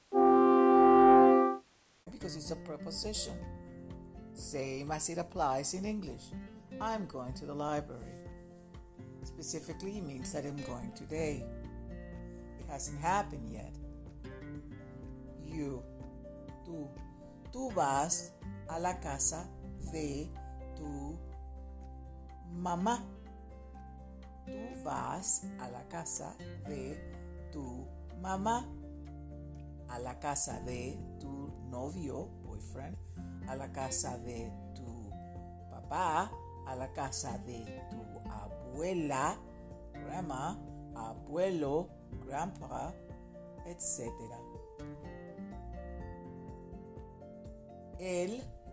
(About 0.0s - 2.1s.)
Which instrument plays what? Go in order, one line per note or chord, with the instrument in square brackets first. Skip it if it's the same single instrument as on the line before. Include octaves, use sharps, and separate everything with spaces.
[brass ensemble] C4 F4 G4